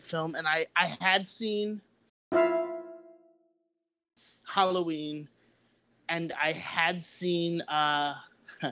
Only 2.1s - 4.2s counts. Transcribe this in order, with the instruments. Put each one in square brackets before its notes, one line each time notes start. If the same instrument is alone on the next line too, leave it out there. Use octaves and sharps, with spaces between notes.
[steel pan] E4 F4 E5 F5